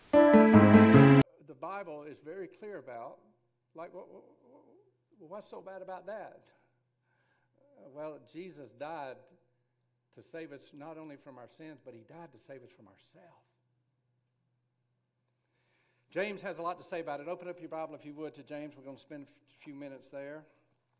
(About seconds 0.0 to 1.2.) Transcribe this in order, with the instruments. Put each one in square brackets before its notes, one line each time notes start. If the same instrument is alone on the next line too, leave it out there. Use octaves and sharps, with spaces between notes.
[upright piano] D4 [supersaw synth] E4
[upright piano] A3
[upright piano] G#2 [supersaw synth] C4
[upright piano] A3
C#3